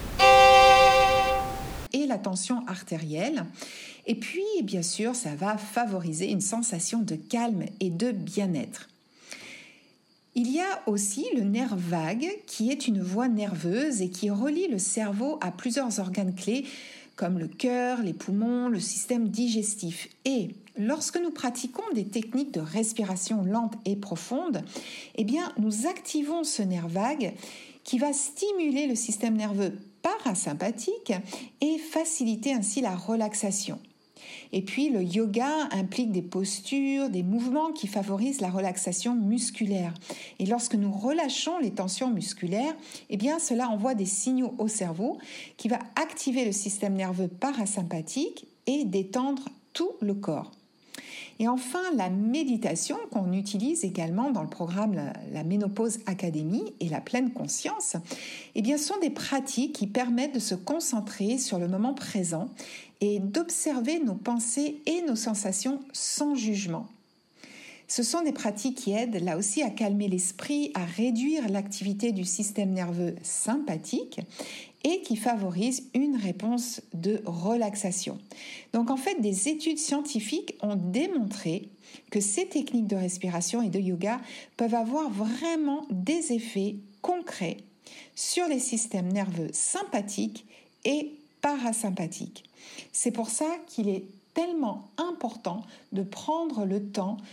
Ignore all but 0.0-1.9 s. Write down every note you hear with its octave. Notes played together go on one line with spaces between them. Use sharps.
G4 C5